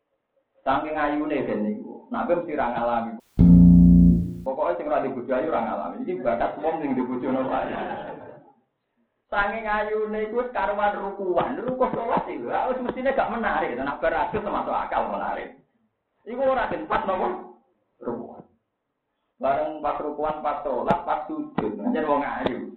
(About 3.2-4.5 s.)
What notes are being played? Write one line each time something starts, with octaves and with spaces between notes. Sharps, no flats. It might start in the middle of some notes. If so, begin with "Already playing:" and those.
A#1 F2